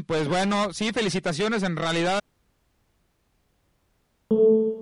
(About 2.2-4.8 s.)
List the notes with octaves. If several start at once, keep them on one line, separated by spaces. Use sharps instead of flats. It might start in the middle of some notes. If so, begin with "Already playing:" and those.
A3